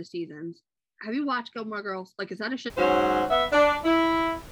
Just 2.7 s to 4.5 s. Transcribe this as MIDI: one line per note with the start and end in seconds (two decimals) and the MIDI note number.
2.77 3.23 44
2.77 3.23 54
2.77 3.23 61
2.77 3.23 66
2.77 3.23 72
3.30 3.44 59
3.30 3.44 76
3.52 3.74 62
3.84 4.33 64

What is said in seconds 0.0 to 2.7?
the seasons have you watched gilmore girls like is that a show